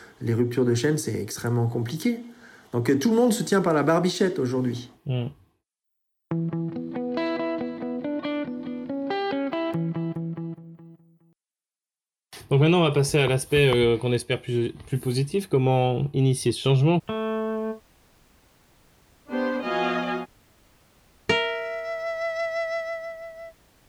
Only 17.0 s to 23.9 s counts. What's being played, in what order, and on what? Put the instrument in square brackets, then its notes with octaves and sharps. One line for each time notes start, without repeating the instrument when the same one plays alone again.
[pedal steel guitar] A3
[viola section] B3 D4 G4 C5
F3 B3 F#4 D#5 F5 G#5
[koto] A#4 [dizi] E5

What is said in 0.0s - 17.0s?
les ruptures de chaîne, c'est extrêmement compliqué. Donc tout le monde se tient par la barbichette aujourd'hui. Donc maintenant, on va passer à l'aspect euh, qu'on espère plus, positif. Comment initier ce changement?